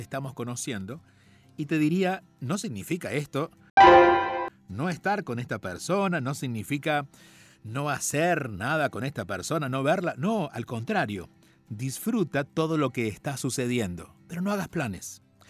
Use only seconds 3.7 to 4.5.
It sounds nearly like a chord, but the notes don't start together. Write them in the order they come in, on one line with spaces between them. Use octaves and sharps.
G5 B5 F4 C5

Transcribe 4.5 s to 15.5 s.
no estar con esta persona, no significa no hacer nada con esta persona, no verla. No, al contrario, disfruta todo lo que está sucediendo, pero no hagas planes.